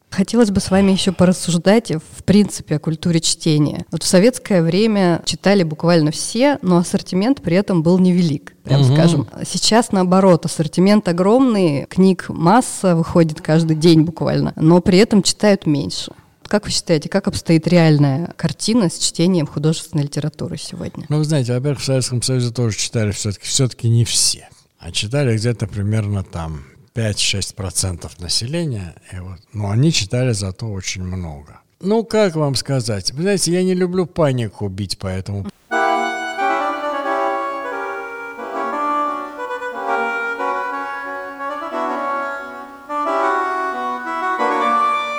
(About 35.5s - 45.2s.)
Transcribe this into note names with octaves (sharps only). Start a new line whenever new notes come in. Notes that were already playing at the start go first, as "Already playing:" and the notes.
A#3 E4 G4 F#5 F#6
C#4 G4 G5
E4 E5
D4 D5
D4 D5
C#4 C#5
C#4 E4 G4 C#5
B4
C#4 G4 A#4
A#3 C#4 E4 G4 B4
C#4 C#5
D4 D5
C#4 F#4
B4
B4
B4
A#3 C#4 G4
A#4
C#4 F#4 B4
B4
C#4 C#5
C#4 F#4
C#4 C#5
D4 D5
E4 E5
B3 D4 E4 F#4 E5
C#4 C#5
B3 F#4
D4 D5
C#4 E4 G4 E5
F#4 F#5
B3 F#4
E4 E5
F#4 F#5
A#3 D4 F#4 B4 B5
C#5 C#6
D5 D6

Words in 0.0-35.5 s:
Хотелось бы с вами еще порассуждать, в принципе, о культуре чтения. Вот в советское время читали буквально все, но ассортимент при этом был невелик, прям угу. скажем. Сейчас, наоборот, ассортимент огромный, книг масса, выходит каждый день буквально, но при этом читают меньше. Как вы считаете, как обстоит реальная картина с чтением художественной литературы сегодня? Ну, вы знаете, во-первых, в Советском Союзе тоже читали все-таки все-таки не все. А читали где-то примерно там 5-6% населения. И вот, но они читали зато очень много. Ну, как вам сказать? Вы знаете, я не люблю панику бить по этому uh-huh.